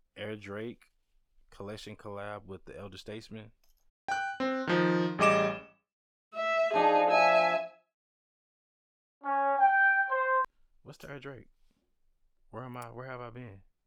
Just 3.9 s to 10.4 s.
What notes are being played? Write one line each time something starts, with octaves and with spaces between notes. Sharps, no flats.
G5 F#6
C4
D#3 F3
A1 G3 G#4 D#5 D6 E7
E5
F3 D4 D#4 G#4
E5 G#5
C#4
G5
C5